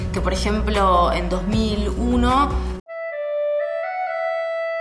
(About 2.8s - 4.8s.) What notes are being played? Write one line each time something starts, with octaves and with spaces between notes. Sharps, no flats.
E5
D5
E5
F#5
E5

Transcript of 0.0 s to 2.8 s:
que, por ejemplo, en 2001